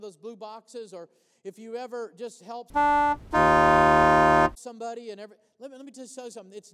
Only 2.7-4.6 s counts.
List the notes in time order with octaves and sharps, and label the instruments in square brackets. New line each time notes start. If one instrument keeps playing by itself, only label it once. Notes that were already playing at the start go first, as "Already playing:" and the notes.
[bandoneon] D4
D#2 D#4 F4